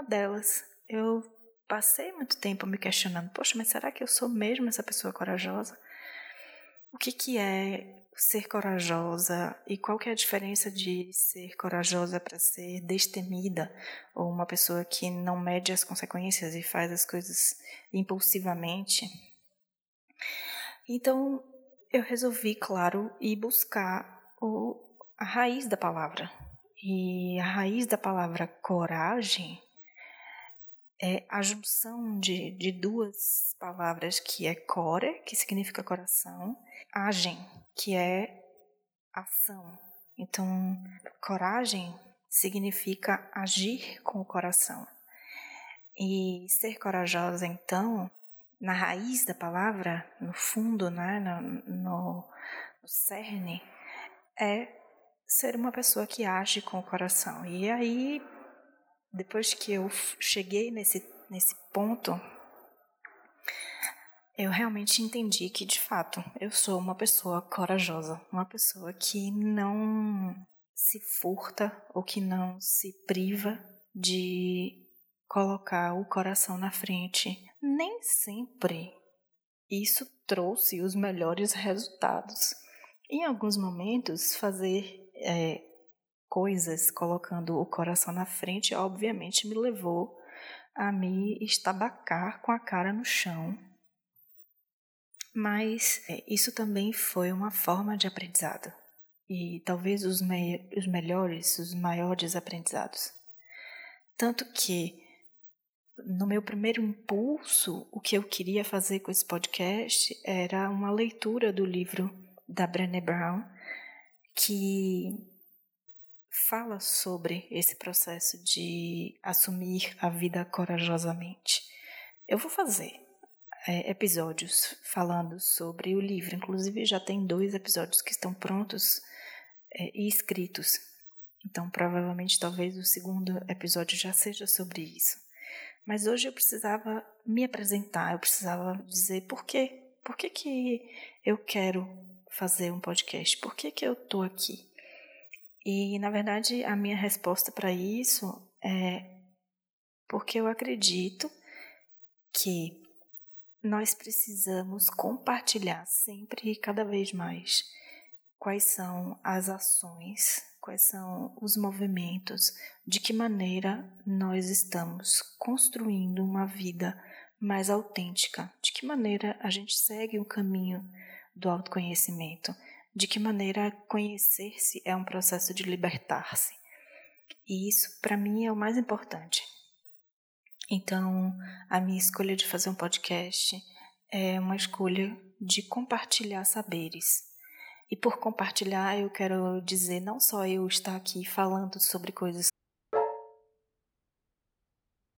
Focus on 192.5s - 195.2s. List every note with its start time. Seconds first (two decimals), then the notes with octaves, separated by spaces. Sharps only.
192.93 A4 C#5 D5 F5 A5 A#5